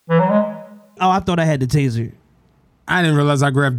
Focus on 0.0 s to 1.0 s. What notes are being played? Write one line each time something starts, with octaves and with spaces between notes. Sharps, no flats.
E3
F#3
G#3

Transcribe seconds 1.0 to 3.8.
oh, I thought I had the taser. I didn't realize I grabbed